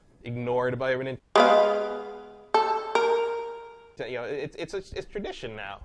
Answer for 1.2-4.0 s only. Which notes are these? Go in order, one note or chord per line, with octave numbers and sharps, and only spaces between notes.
G#3 B3 F5
A4
A#4